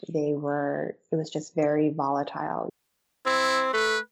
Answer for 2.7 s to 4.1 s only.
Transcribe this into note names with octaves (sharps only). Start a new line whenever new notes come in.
C4 E4
A3 B4